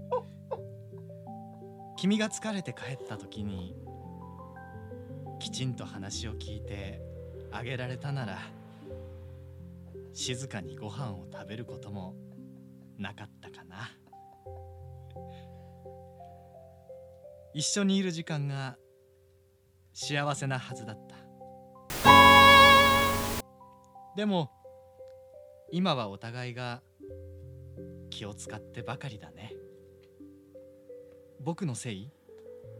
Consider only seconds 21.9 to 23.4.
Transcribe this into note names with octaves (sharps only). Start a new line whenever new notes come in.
F#1 C#5 G#5 B5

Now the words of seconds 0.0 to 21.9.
君が疲れて帰った時にきちんと話を聞いてあげられたなら静かにご飯を食べることもなかったかな。一緒にいる時間が幸せなはずだった。